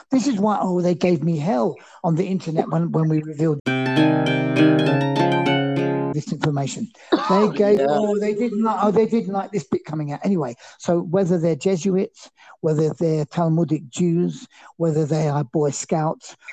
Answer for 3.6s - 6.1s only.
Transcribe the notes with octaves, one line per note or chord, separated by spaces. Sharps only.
C3 G5
A5
D#3 G3 G#5
C3 G5
D#3 G3 G#5
G#5
C#3 A5
A#5
F3 G#3 A5
G5
C#3 F#5
F3 G#3